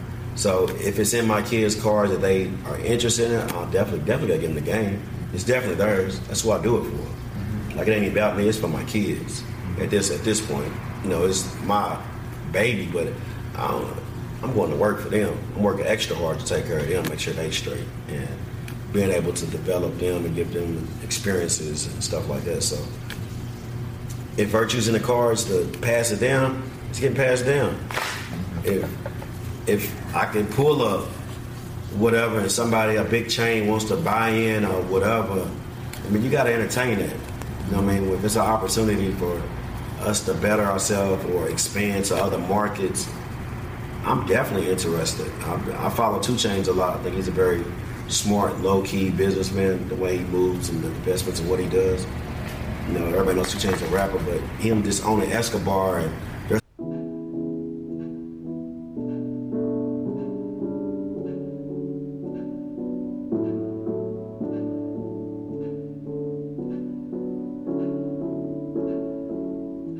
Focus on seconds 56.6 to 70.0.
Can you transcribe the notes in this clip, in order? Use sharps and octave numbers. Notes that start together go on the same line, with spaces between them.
C#3 E3 B3 E4
C#3 E3 B3 E4
E3 B3 E4
E3 B3 E4
B2 A3 D4
B2 A3 D4
C#3 G3 D4
C#3 G3 D4
D3 F#3 C#4
D3 F#3 C#4
F#3 B3 D4
F#3 B3 D4
A2 F#3 A3 E4
A2 F#3 A3 E4
A2 F#3 A3 D4
A2 F#3 A3 D4
D3 A3 C#4
D3 A3 C#4
F#3 B3 D4
F#3 B3 D4
D3 F#3 C#4 E4
D3 F#3 C#4 E4
F#3 A3 C#4 E4
F#3 A3 C#4 E4
E3